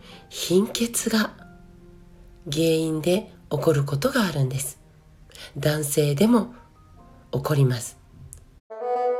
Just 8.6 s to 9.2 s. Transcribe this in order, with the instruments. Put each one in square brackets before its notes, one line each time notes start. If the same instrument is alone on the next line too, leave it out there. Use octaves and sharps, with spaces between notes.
[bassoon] A3
B3
B3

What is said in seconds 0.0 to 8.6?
貧血が原因で起こることがあるんです。男性でも起こります。